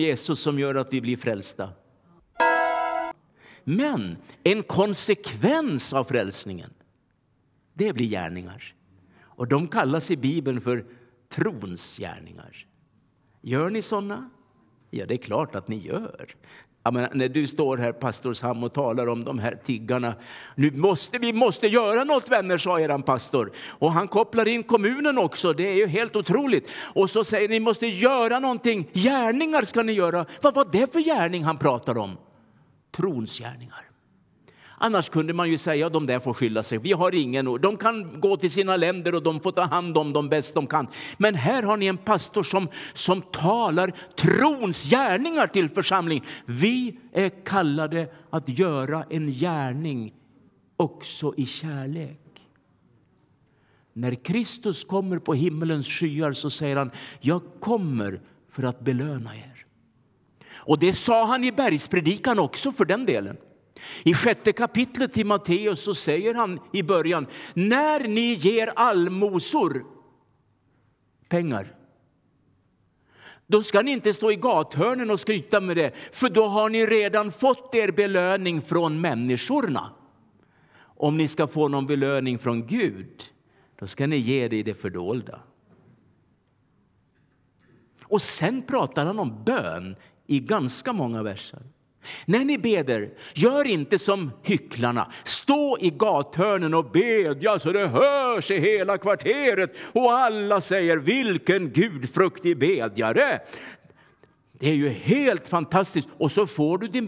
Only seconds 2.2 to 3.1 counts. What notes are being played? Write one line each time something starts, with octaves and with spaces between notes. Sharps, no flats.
E4 B4 F5 F#5 A#5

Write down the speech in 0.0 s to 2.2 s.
Jesus som gör att vi blir frälsta.